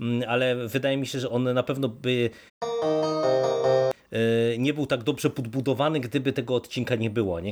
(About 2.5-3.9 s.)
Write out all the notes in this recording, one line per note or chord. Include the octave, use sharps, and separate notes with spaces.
A#3
D#3
D#4
C3
A#3
C3